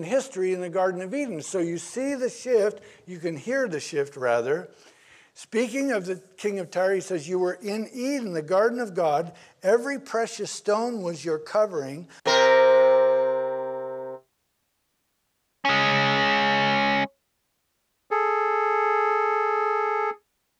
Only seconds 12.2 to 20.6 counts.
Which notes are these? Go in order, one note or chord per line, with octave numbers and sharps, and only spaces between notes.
C3 C4 A#4
G#3 C#4
G#4 A4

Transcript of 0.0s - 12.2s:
history in the Garden of Eden. So you see the shift, you can hear the shift rather. Speaking of the king of Tyre, he says, You were in Eden, the garden of God. Every precious stone was your covering